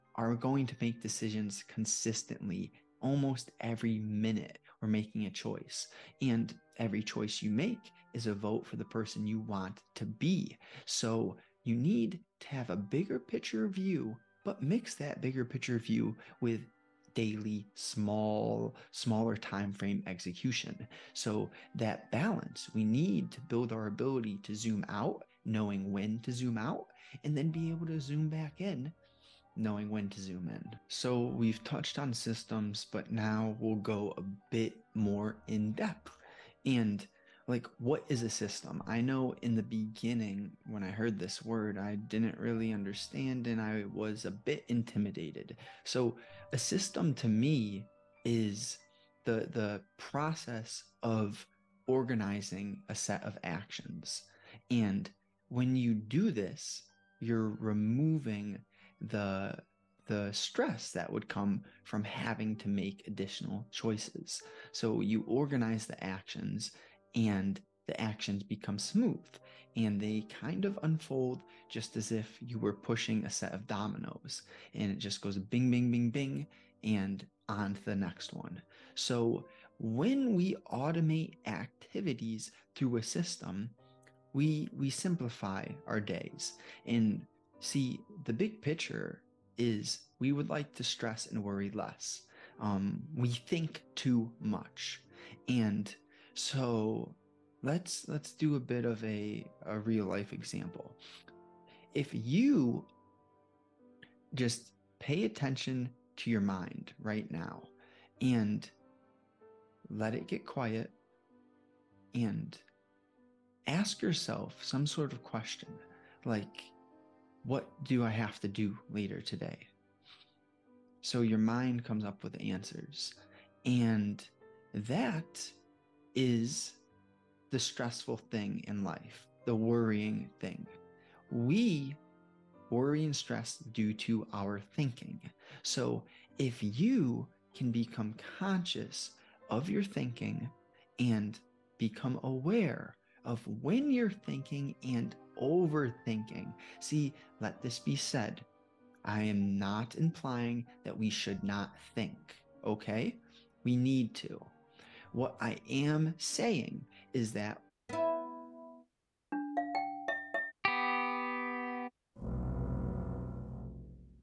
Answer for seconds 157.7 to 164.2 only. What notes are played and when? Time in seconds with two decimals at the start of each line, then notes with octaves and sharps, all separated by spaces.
157.89 B3 E4
159.32 D4
159.57 F5
159.75 G5
160.08 E5
160.34 E5
160.65 B3 G4
162.19 F1 B1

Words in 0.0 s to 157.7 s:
are going to make decisions consistently almost every minute we're making a choice. And every choice you make is a vote for the person you want to be. So you need to have a bigger picture view, but mix that bigger picture view with daily small smaller time frame execution so that balance we need to build our ability to zoom out knowing when to zoom out and then be able to zoom back in knowing when to zoom in. So we've touched on systems, but now we'll go a bit more in depth. And like, what is a system? I know in the beginning, when I heard this word, I didn't really understand and I was a bit intimidated. So, a system to me is the, the process of organizing a set of actions. And when you do this, you're removing the the stress that would come from having to make additional choices. So you organize the actions and the actions become smooth and they kind of unfold just as if you were pushing a set of dominoes and it just goes bing, bing, bing, bing, and on to the next one. So when we automate activities through a system, we we simplify our days and see the big picture is we would like to stress and worry less. Um, we think too much, and so let's let's do a bit of a, a real life example. If you just pay attention to your mind right now and let it get quiet and ask yourself some sort of question like what do i have to do later today? So your mind comes up with answers and that is the stressful thing in life, the worrying thing. We worry and stress due to our thinking. So if you can become conscious of your thinking and become aware of when you're thinking and overthinking. See, let this be said. I am not implying that we should not think, okay? We need to. What I am saying is that